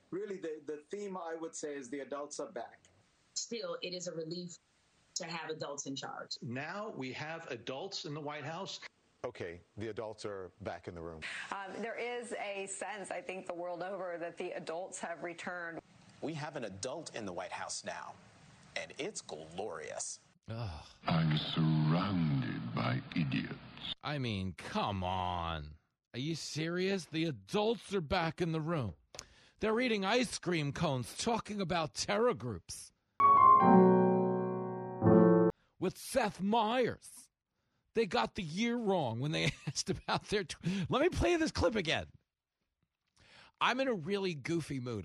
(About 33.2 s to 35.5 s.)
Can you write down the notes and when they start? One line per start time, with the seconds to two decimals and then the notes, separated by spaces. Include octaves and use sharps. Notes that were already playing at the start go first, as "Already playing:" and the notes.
Already playing: C#6
33.37 C6
33.60 B2 F#3 A3 G5
35.02 A2 F3 A3